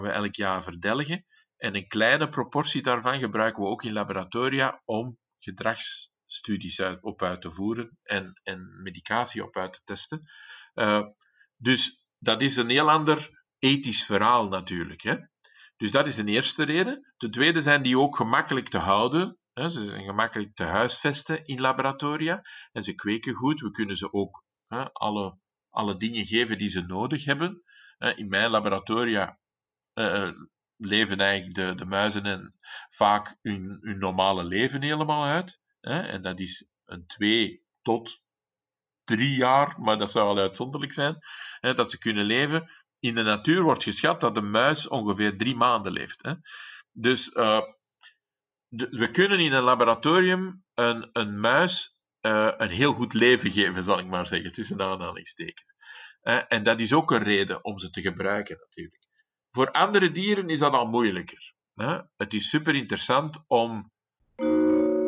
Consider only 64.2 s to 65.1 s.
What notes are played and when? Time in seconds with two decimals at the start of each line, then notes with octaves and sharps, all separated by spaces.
64.39 A#3 D#4 F#4 C5
64.70 C#5